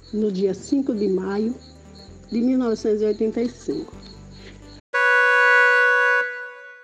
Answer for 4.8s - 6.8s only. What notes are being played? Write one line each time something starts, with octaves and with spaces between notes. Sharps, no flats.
B4 C#5